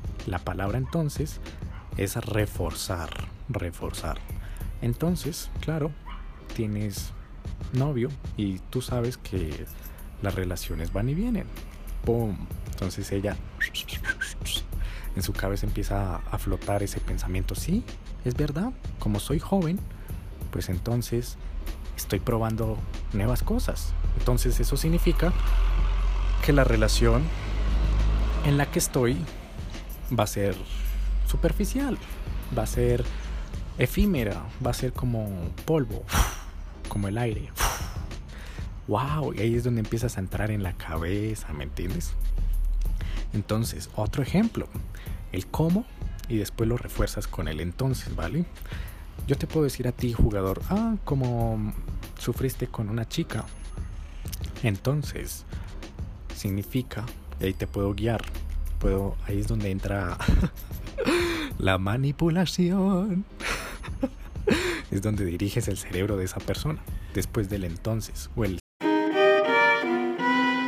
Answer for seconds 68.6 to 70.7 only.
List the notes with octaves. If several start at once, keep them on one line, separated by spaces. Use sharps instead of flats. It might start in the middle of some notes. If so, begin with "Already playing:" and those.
D#4 G#4
G4 D#5
A#4 D5
B3 F4
C4 B4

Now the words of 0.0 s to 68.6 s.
La palabra entonces es reforzar, reforzar. Entonces, claro, tienes novio y tú sabes que las relaciones van y vienen. ¡Pum! Entonces ella en su cabeza empieza a flotar ese pensamiento. Sí, es verdad, como soy joven, pues entonces estoy probando nuevas cosas. Entonces eso significa que la relación en la que estoy va a ser superficial, va a ser efímera, va a ser como polvo, como el aire. Wow, y ahí es donde empiezas a entrar en la cabeza, ¿me entiendes? Entonces, otro ejemplo, el cómo y después lo refuerzas con el entonces, ¿vale? Yo te puedo decir a ti, jugador, ah, como sufriste con una chica, entonces significa, y ahí te puedo guiar, puedo, ahí es donde entra la manipulación. es donde diriges el cerebro de esa persona, después del entonces, o el